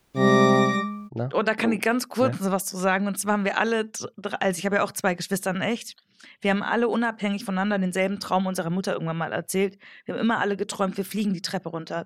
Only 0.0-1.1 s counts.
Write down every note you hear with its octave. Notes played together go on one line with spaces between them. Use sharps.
C3 G3 G#3 D6 A#6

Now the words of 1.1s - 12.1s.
Na? Und da kann ich ganz kurz Ja. was zu sagen. Und zwar haben wir alle, also ich habe ja auch zwei Geschwister in echt. Wir haben alle unabhängig voneinander denselben Traum unserer Mutter irgendwann mal erzählt. Wir haben immer alle geträumt, wir fliegen die Treppe runter.